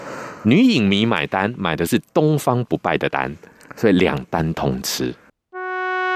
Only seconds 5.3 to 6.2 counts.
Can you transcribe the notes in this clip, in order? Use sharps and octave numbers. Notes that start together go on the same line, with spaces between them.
F#4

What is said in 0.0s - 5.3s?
女影迷买单买的是东方不败的单。所以两单通吃，